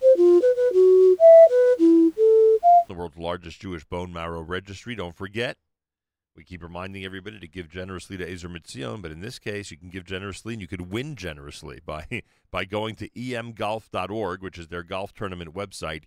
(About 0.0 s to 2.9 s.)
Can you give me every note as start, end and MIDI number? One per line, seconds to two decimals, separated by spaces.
0.02 0.15 72
0.17 0.40 65
0.42 0.54 71
0.56 0.72 71
0.73 1.13 66
1.20 1.48 76
1.49 1.73 71
1.79 2.07 64
2.17 2.55 69
2.63 2.78 77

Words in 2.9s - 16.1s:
the world's largest Jewish bone marrow registry. Don't forget, we keep reminding everybody to give generously to Ezer Mitzion, but in this case, you can give generously and you could win generously by by going to emgolf.org, which is their golf tournament website,